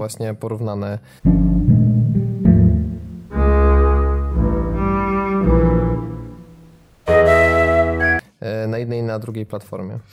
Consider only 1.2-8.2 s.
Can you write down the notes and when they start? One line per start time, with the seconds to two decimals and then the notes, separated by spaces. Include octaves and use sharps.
1.25 G1 F3 C#4 D4
1.67 A#2 D#3 G#3 A3
2.15 G3
2.45 D#2 G#2 F3 A3
3.32 C#2 G#3
4.32 A1 G2
4.75 G3
5.40 A#1 E3
7.07 E2 G#4 D#5
7.26 E5
8.00 F#5 G#6 D7